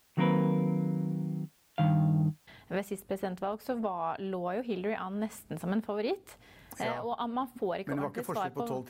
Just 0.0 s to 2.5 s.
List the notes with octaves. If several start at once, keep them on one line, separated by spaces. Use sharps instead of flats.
D#3 F#3 A#3 C4 A#4 B4
G2 D#3 F5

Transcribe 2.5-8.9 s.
ved sist presidentvalg, så var, lå jo Hillary an nesten som en favoritt. Ja. Uh, og man får ikke Men det var ikke forskjell på